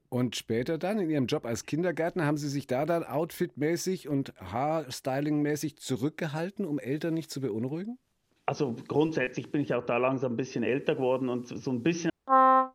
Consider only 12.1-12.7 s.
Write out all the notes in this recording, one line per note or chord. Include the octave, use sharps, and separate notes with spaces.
C4